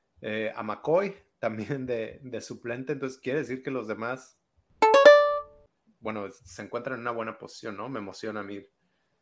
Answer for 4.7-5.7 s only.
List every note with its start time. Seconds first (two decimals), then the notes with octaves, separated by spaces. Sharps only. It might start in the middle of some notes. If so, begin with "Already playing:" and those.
4.82 A4
4.94 C#5
5.05 D5